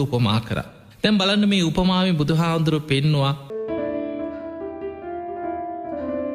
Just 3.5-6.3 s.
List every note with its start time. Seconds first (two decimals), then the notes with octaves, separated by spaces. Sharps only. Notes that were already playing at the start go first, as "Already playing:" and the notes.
Already playing: A3
3.68 E4
3.78 D4
4.19 E4
4.40 E4
4.60 G4
4.81 G4
5.02 F4
5.28 G4
5.36 F4
5.43 E4
5.85 E4
5.92 D4
6.00 C4
6.08 D4